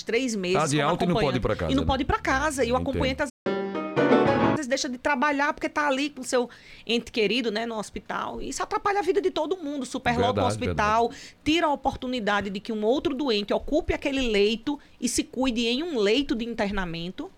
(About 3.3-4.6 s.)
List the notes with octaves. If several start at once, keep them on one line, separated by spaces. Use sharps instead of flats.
G3
D#4
C#3 F#3 A#3 D4 E4 B4
A3 B3 C4 D4 F#4 A4
D2 A2 B3 B4 C#5 G#5
F2 A2 C3 C#4